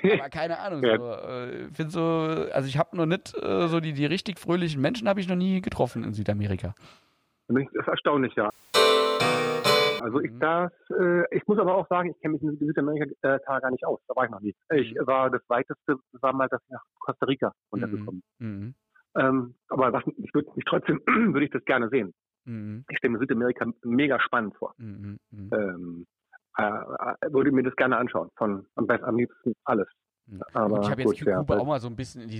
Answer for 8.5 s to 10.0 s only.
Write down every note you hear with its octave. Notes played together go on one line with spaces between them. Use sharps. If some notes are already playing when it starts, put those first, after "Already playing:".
A3 C4 D4 G4 A4 B4
B2 D#3 A#3
D3 G#3 A4 B4 D5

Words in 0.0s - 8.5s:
aber keine Ahnung, Ja. so, äh, finde so, also ich habe noch nicht äh, so die, die richtig fröhlichen Menschen habe ich noch nie getroffen in Südamerika. Das ist erstaunlich, ja.